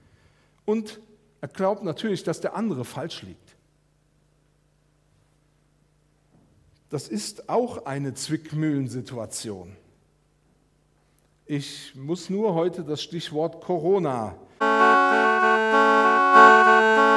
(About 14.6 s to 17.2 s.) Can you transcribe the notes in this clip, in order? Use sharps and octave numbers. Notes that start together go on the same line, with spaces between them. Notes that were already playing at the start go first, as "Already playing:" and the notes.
Already playing: A3 C#4
F#4
A3
A3
C#4
F#4
A3
A3
C#4